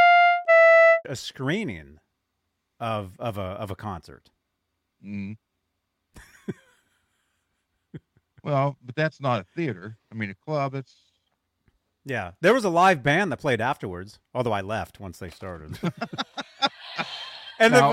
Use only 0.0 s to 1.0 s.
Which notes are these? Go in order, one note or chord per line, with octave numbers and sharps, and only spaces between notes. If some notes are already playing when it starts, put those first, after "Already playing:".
Already playing: F5
E5